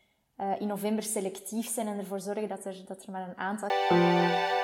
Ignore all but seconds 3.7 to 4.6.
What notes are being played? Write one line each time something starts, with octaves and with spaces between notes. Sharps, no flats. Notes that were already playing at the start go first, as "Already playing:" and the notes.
Already playing: G4 B4 D5 F#5 A5
F3